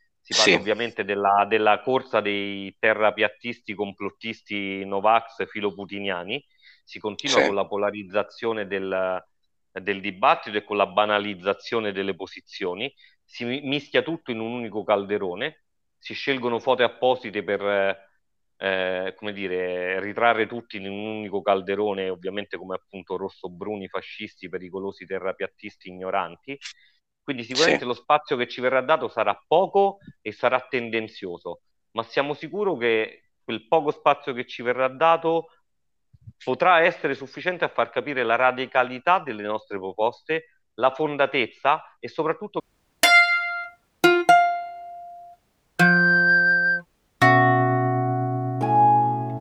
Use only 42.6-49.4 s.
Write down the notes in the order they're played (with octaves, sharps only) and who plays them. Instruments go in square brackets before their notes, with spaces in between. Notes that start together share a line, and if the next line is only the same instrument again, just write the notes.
[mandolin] F5
[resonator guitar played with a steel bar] F4
F5
[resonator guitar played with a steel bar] F3 [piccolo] G6
[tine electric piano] B2 C#4 E5 [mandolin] F#4
[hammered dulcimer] A2 G#5